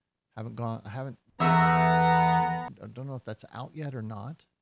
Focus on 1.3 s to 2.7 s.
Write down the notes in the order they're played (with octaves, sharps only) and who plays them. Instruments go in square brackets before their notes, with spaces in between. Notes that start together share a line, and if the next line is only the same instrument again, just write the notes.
[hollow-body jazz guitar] E2 [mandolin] A3 E5 E6 [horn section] B3 A#5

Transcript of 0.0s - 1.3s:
Haven't gone. I haven't.